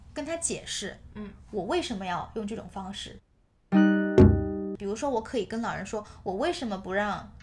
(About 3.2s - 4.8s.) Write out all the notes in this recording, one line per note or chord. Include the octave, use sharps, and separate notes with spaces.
G3 D#4 F#6
C#2 F#2 B2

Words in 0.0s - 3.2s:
跟他解释，嗯，我为什么要用这种方式？